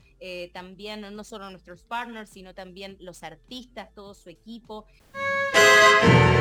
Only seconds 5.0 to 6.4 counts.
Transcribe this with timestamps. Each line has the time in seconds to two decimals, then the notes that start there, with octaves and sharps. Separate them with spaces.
5.16 C#5
5.54 G#4 C5 E5 C6 D#6 F#6
6.00 E2 B2 A4 A#4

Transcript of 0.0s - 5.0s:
eh, también no solo nuestros partners, sino también los artistas, todo su equipo.